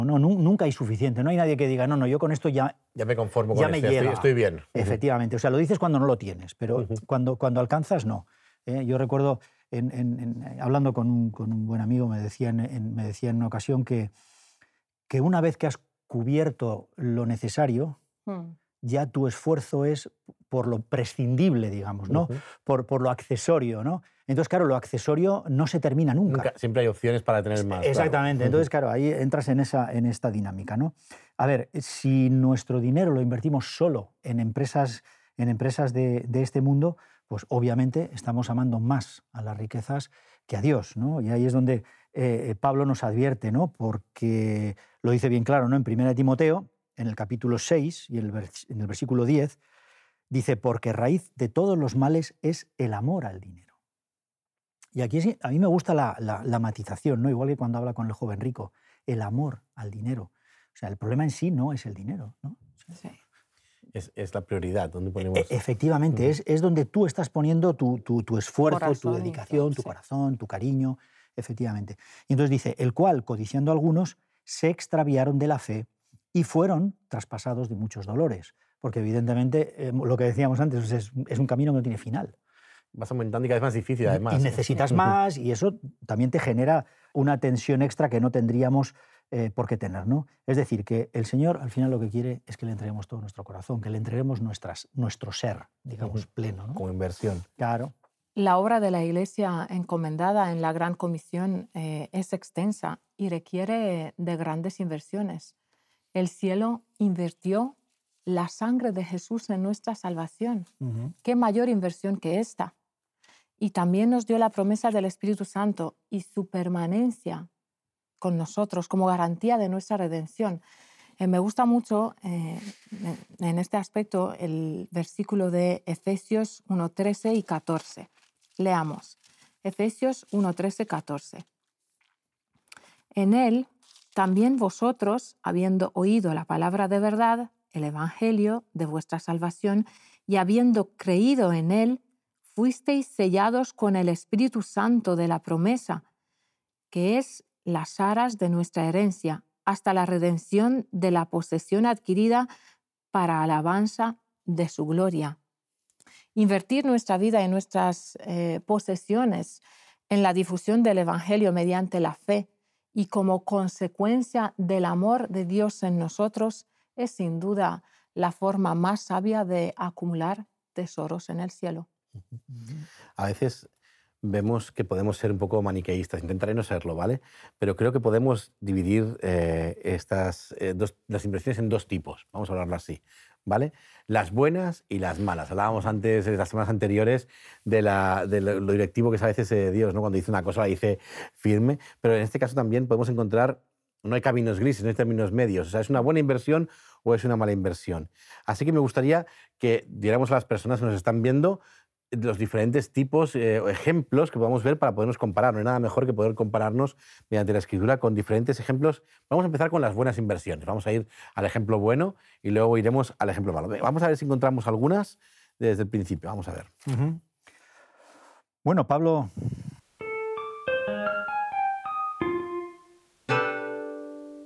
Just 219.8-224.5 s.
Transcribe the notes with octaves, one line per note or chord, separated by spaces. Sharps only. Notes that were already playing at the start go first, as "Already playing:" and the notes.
A4
D6
C5
G#3
F6
G#5
G5
D#6
F4
F4
D4 G4 A4 B4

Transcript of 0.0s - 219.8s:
¿no? Nunca hay suficiente, no hay nadie que diga, no, no, yo con esto ya... Ya me conformo con esto, estoy, bien. Efectivamente, o sea, lo dices cuando no lo tienes, pero cuando, cuando alcanzas, no. yo recuerdo, hablando con un, con un, buen amigo, me decía en, me decía en una ocasión que, que una vez que has cubierto lo necesario, hmm. ya tu esfuerzo es por lo prescindible, digamos, ¿no? por, por, lo accesorio, ¿no? Entonces, claro, lo accesorio no se termina nunca. siempre hay opciones para tener más. Exactamente. Entonces, claro, ahí entras en, esa, en esta dinámica, ¿no? A ver, si nuestro dinero lo invertimos solo en empresas, en empresas de, de este mundo, pues obviamente estamos amando más a las riquezas que a Dios, ¿no? Y ahí es donde eh, Pablo nos advierte, ¿no? Porque lo dice bien claro, ¿no? En 1 Timoteo, en el capítulo 6 y en el, versículo 10, dice, porque raíz de todos los males es el amor al dinero. Y aquí a mí me gusta la, matización, ¿no? igual que cuando habla con el joven rico, el amor al dinero. O sea, el problema en sí no es el dinero. ¿no? Sí es, la prioridad, donde ponemos... E, efectivamente, es, es, donde tú estás poniendo tu, tu, esfuerzo, tu dedicación, tu corazón, tu cariño, efectivamente. Y entonces dice, el cual, codiciando algunos, se extraviaron de la fe y fueron traspasados de muchos dolores. Porque evidentemente, eh, lo que decíamos antes, es, es un camino que no tiene final vas aumentando y cada vez más difícil además. Y necesitas más y eso también te genera una tensión extra que no tendríamos eh, por qué tener. ¿no? Es decir, que el Señor al final lo que quiere es que le entreguemos todo nuestro corazón, que le entreguemos nuestras, nuestro ser, digamos, pleno. ¿no? Como inversión. Claro. La obra de la Iglesia encomendada en la Gran Comisión eh, es extensa y requiere de grandes inversiones. El cielo invirtió la sangre de Jesús en nuestra salvación. ¿Qué mayor inversión que esta? Y también nos dio la promesa del Espíritu Santo y su permanencia con nosotros como garantía de nuestra redención. Eh, me gusta mucho eh, en este aspecto el versículo de Efesios 1.13 y 14. Leamos. Efesios 1.13, 14. En él también vosotros, habiendo oído la palabra de verdad, el Evangelio de vuestra salvación, y habiendo creído en él, fuisteis sellados con el Espíritu Santo de la promesa, que es las aras de nuestra herencia, hasta la redención de la posesión adquirida para alabanza de su gloria. Invertir nuestra vida y nuestras eh, posesiones en la difusión del Evangelio mediante la fe y como consecuencia del amor de Dios en nosotros es sin duda la forma más sabia de acumular tesoros en el cielo. A veces vemos que podemos ser un poco maniqueístas. Intentaré no serlo, ¿vale? Pero creo que podemos dividir eh, estas, eh, las inversiones en dos tipos, vamos a hablarlo así, ¿vale? Las buenas y las malas. Hablábamos antes, en las semanas anteriores, de, la, de, lo directivo que es a veces eh, Dios, ¿no? Cuando dice una cosa la dice firme, pero en este caso también podemos encontrar, no hay caminos grises, no hay términos medios, o sea, es una buena inversión o es una mala inversión. Así que me gustaría que diéramos a las personas que nos están viendo los diferentes tipos eh, o ejemplos que podamos ver para podernos comparar. No hay nada mejor que poder compararnos mediante la escritura con diferentes ejemplos. Vamos a empezar con las buenas inversiones. Vamos a ir al ejemplo bueno y luego iremos al ejemplo malo. Vamos a ver si encontramos algunas desde el principio. Vamos a ver. Bueno, Pablo